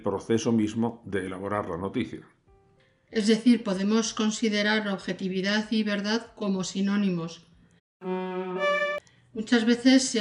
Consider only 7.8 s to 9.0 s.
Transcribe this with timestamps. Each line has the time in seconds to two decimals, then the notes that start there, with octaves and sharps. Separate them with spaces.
8.03 F#3
8.59 D5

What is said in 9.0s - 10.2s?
Muchas veces se